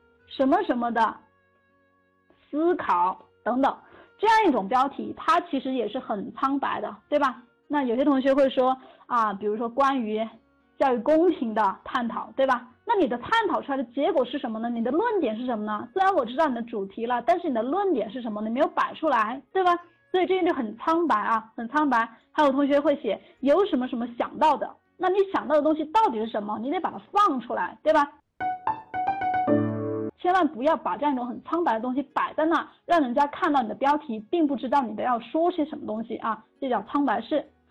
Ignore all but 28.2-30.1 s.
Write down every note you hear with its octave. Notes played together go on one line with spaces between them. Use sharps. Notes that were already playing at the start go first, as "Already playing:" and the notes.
F#5
A5
F#5
G5
F#5
F#5
A2 A3 D4 D5